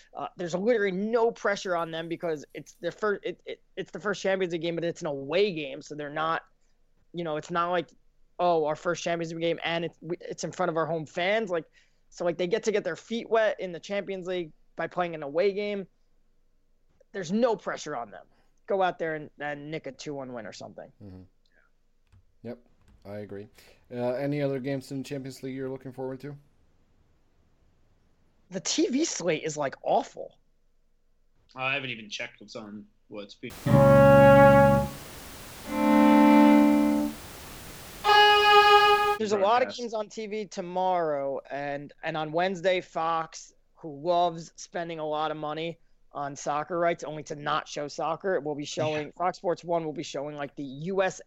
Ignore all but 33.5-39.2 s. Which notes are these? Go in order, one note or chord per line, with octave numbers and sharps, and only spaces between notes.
C#2 A#2 C#4
A3 C4 D4
G#4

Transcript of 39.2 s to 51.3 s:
There's broadcast. a lot of games on TV tomorrow, and and on Wednesday, Fox, who loves spending a lot of money, on soccer rights, only to not show soccer. It will be showing yeah. Fox Sports One will be showing like the U.S.